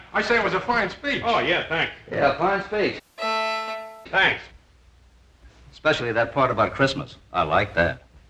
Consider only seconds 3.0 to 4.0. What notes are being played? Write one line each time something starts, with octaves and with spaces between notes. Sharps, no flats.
A3 E5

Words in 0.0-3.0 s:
I say it was a fine speech. Oh, yeah, thanks. Yeah, fine speech.